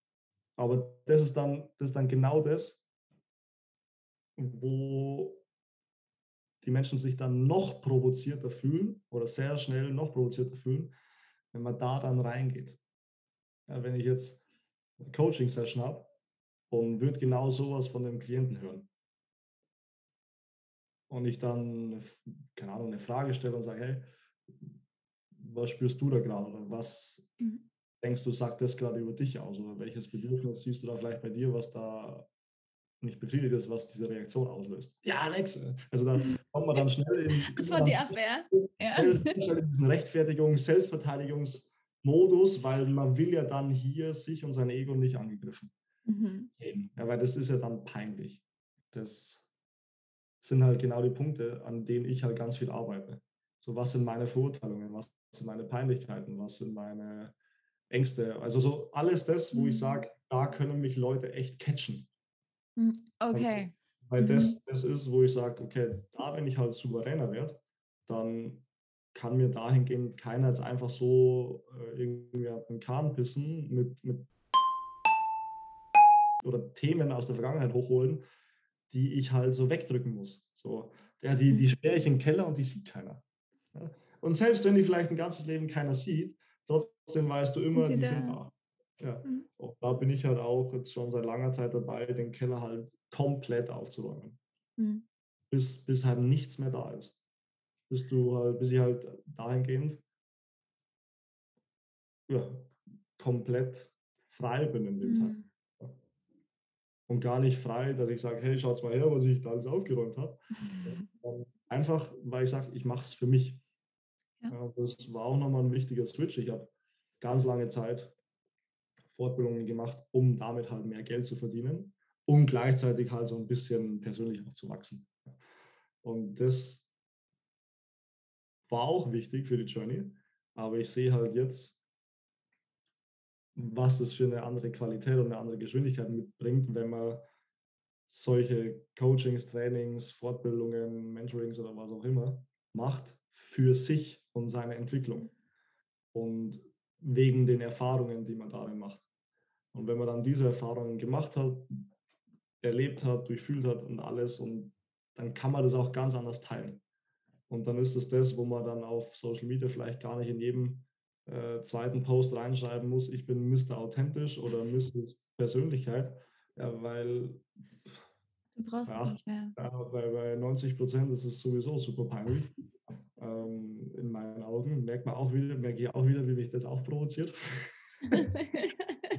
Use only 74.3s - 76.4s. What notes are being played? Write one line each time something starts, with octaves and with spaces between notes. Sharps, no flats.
C6
A5
G#5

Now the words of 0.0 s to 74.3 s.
Aber das ist dann, das ist dann genau das, wo die Menschen sich dann noch provozierter fühlen oder sehr schnell noch provozierter fühlen, wenn man da dann reingeht. Ja, wenn ich jetzt eine Coaching-Session habe und würde genau sowas von dem Klienten hören und ich dann, keine Ahnung, eine Frage stelle und sage, hey, was spürst du da gerade oder was mhm. denkst du, sagt das gerade über dich aus? Oder welches Bedürfnis siehst du da vielleicht bei dir, was da nicht befriedigt ist, was diese Reaktion auslöst? Ja, Alex. Also da kommt man dann schnell in, Von die Abwehr. Ja. in diesen Rechtfertigungs-, Selbstverteidigungsmodus, weil man will ja dann hier sich und sein Ego nicht angegriffen. Mhm. Ja, weil das ist ja dann peinlich. Das sind halt genau die Punkte, an denen ich halt ganz viel arbeite. So, was sind meine Verurteilungen, was sind meine Peinlichkeiten, was sind meine Ängste. Also so alles das, wo mhm. ich sage, da können mich Leute echt catchen. Mhm. Okay. Weil mhm. das, das ist, wo ich sage, okay, da wenn ich halt souveräner werde, dann kann mir dahingehend keiner jetzt einfach so äh, irgendwie an den Kahn pissen mit, mit,